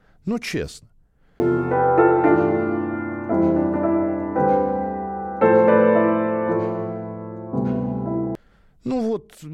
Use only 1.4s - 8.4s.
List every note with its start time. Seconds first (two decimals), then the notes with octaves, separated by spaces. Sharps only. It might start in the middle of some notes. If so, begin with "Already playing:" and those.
Already playing: E2 C3 F3 F4 A4
1.71 G4 B4
1.98 F4 A4
2.24 G2 E3 A3 D4 F4
3.29 F2 E3 G3 C4 E4
3.56 D4
3.74 D4
3.83 E4
4.35 D2 D3 G3 C4 G4 B4
5.41 A2 F3 A3 A4 C5
5.68 B4 D5
5.95 E4
6.47 A2 F3 A3
7.53 D2 C3 G3 B3
8.06 E4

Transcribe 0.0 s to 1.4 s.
Ну, честно.